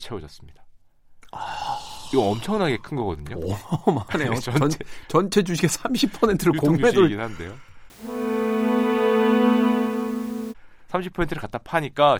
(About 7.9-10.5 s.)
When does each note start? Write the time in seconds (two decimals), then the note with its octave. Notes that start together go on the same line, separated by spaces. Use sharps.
8.02 A3 B3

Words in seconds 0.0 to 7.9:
채워졌습니다. 아... 이거 엄청나게 큰 거거든요. 어마어마하네요. 전체, 전체 주식의 30%를 공매도를 한데요.